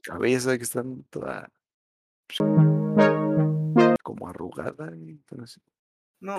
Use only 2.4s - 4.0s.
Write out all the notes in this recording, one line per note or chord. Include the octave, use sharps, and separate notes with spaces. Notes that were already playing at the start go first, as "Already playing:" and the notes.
Already playing: D#3 G#3 D#4 A#4 C#5
D#3
G#3 D#4 A#4 C#5
D#3
A#3 F4 C5 D#5